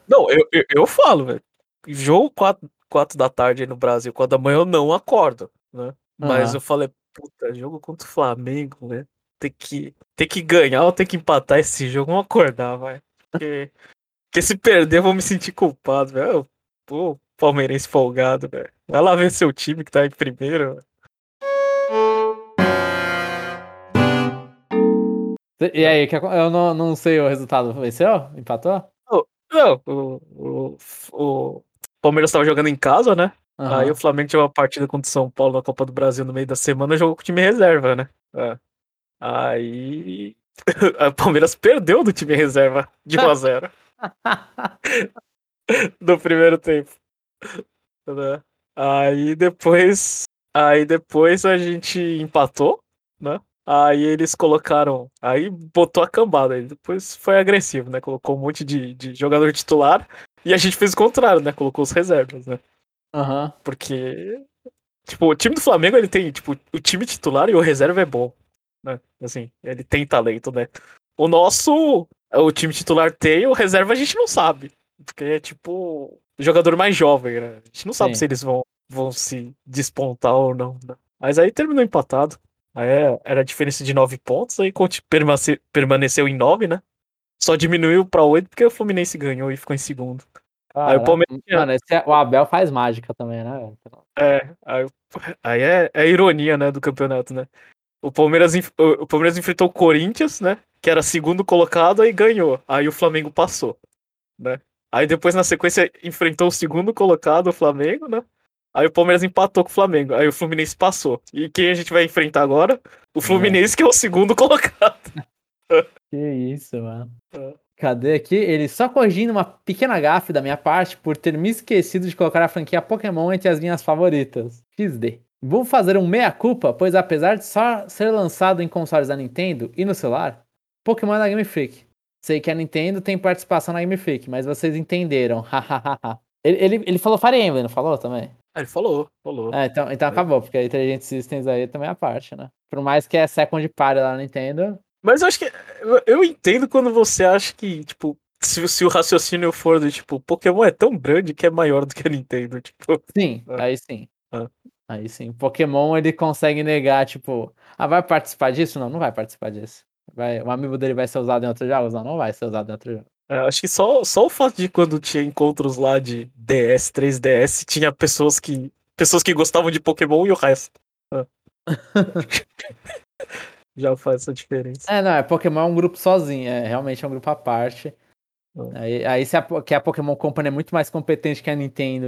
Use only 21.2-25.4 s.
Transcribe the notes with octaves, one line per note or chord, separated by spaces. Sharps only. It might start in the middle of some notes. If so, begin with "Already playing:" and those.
C#5
A3
F#2 B2 F3 C5
C3 G#3 B3 D4 B4
G3 A#3 C4 D#4 A4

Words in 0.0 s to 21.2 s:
Não, eu, eu, eu falo, velho. Jogo 4, 4 da tarde aí no Brasil, 4 da manhã eu não acordo, né? Mas uhum. eu falei, puta, jogo contra o Flamengo, né? Tem que, tem que ganhar ou tem que empatar esse jogo, vamos acordar, vai. Porque, porque se perder eu vou me sentir culpado, velho. Pô, palmeirense folgado, velho. Vai lá ver seu time que tá em primeiro.